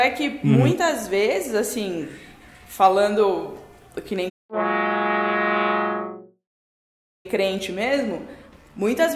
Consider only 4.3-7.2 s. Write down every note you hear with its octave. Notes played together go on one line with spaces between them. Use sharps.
A#2 F#3 G#3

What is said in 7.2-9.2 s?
crente mesmo, muitas